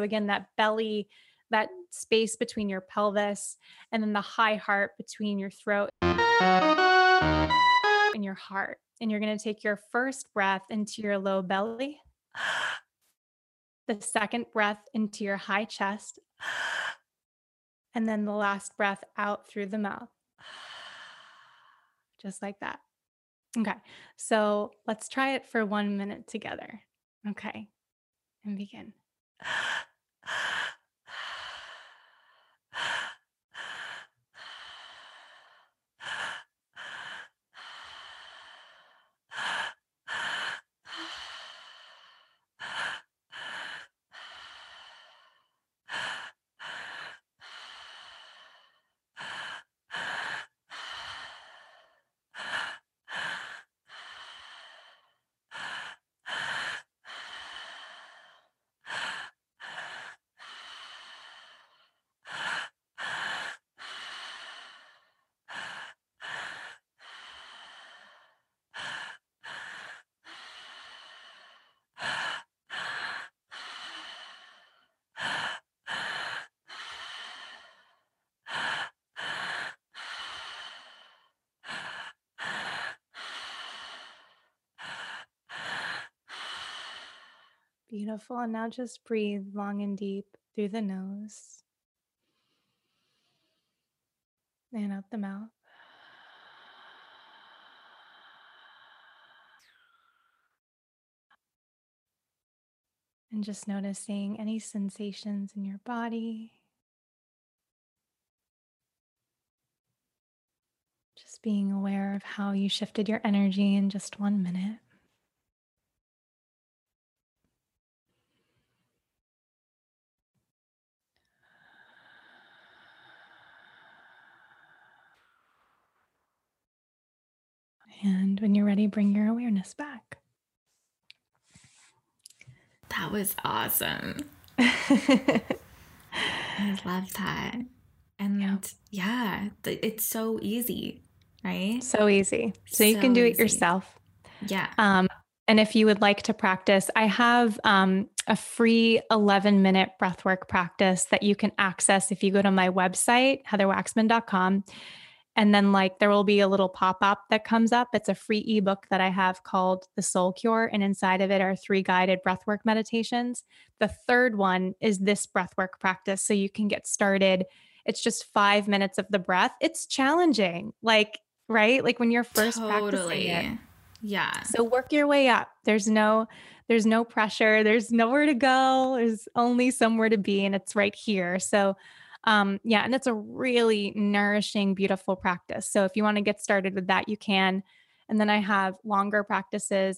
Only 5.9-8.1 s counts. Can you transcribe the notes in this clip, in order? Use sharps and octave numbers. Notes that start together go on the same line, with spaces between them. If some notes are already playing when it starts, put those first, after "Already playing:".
F2
A#4
F#3
D#4
F#4
D#2
B5
G#4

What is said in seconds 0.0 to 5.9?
again, that belly, that space between your pelvis, and then the high heart between your throat